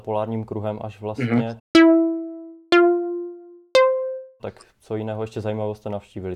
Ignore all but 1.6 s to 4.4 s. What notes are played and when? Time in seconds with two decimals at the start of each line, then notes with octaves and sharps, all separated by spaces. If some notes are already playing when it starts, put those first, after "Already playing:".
1.75 E4
2.72 F4
3.75 C5